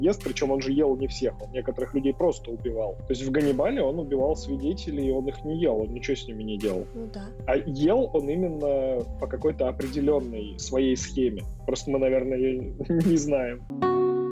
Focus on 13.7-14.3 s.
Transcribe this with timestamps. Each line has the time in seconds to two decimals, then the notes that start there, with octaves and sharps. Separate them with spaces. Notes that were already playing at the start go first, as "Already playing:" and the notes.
Already playing: C#3 B3
13.82 F#4